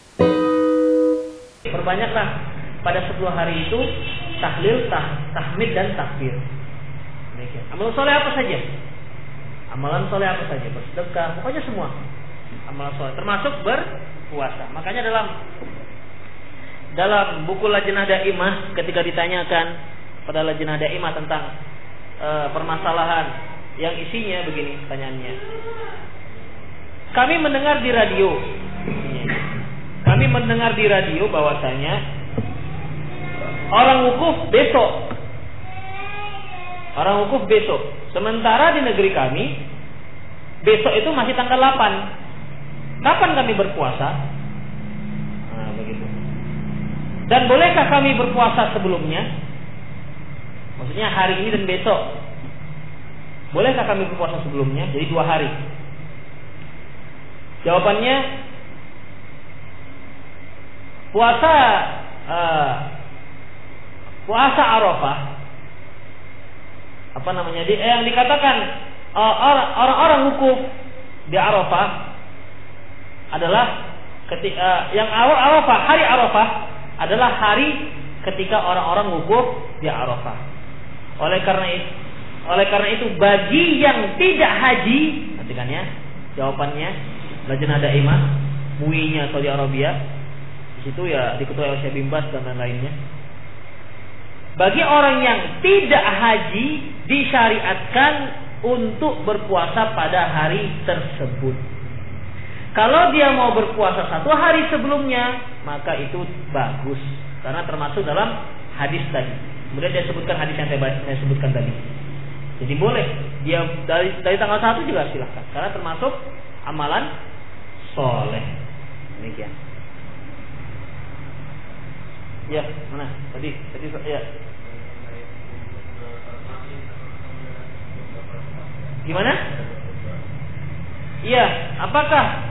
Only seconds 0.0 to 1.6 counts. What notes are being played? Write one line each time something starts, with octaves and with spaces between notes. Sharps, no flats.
D#4 B4 D#5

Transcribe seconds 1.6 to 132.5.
Perbanyaklah pada 10 hari itu tahlil, tah, tahmid dan takbir. Demikian. Amal soleh apa saja? Amalan soleh apa saja? Bersedekah, pokoknya semua. Amalan soleh termasuk berpuasa. Makanya dalam dalam buku Lajnah Daimah ketika ditanyakan pada Lajnah Daimah tentang e, permasalahan yang isinya begini pertanyaannya. Kami mendengar di radio. Kami mendengar di radio bahwasanya orang wukuf besok. Orang wukuf besok. Sementara di negeri kami besok itu masih tanggal 8. Kapan kami berpuasa? Nah. Dan bolehkah kami berpuasa sebelumnya? Maksudnya hari ini dan besok. Bolehkah kami berpuasa sebelumnya? Jadi dua hari. Jawabannya puasa uh, puasa Arafah apa namanya di, eh, yang dikatakan uh, orang-orang wukuf di Arafah adalah ketika uh, yang awal Arafah hari Arafah adalah hari ketika orang-orang wukuf di Arafah. Oleh karena itu, oleh karena itu bagi yang tidak haji, perhatikan ya, jawabannya Lajnah Daimah, MUI-nya Saudi Arabia. Di situ ya diketuai oleh Syekh Bimbas dan lain-lainnya. Bagi orang yang tidak haji disyariatkan untuk berpuasa pada hari tersebut. Kalau dia mau berpuasa satu hari sebelumnya, maka itu bagus karena termasuk dalam hadis tadi. Kemudian dia sebutkan hadis yang saya sebutkan tadi. Jadi boleh dia dari dari tanggal satu juga silahkan karena termasuk amalan soleh. Demikian. Ya, mana? Tadi, tadi ya. Gimana? Iya, apakah